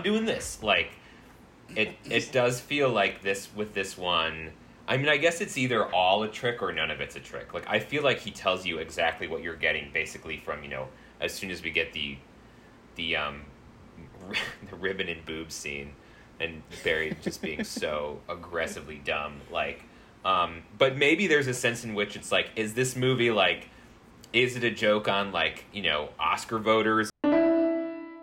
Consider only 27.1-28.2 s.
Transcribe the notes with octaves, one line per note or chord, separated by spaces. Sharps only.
D4
E4